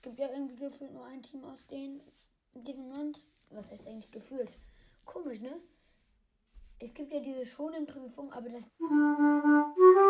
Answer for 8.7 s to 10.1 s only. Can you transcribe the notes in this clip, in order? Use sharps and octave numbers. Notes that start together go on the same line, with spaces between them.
E4
D4
D4
D4
F#4
G4